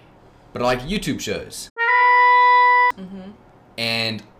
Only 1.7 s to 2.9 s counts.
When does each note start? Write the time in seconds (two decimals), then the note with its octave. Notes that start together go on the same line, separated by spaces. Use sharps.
1.79 A#4
1.88 B4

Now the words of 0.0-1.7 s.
But I like YouTube shows.